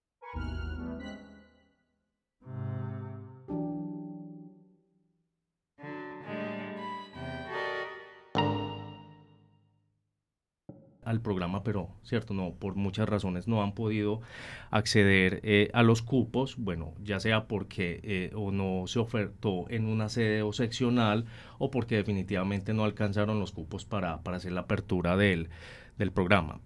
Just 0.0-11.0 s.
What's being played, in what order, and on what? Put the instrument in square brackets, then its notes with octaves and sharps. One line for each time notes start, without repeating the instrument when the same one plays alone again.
[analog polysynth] A#4 B4 G#5 C#6
G#1 D#2 B2 E3 F6 F#6
E3 G3 A3 B3
G#3 C4 C#4 F#6 B6
[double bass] G#2 C3
[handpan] E3 F#3 D4 G4
[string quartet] D3 F#3
A2 D3 G3 G#3
B5
E2 C3 G5
F#4 G4 A4 A#4 D5 D#5
[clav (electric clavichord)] G#1 D3 A#5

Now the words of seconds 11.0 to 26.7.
al programa, pero, cierto, no, por muchas razones no han podido acceder eh, a los cupos, bueno, ya sea porque eh, o no se ofertó en una sede o seccional o porque definitivamente no alcanzaron los cupos para, para hacer la apertura del, del programa.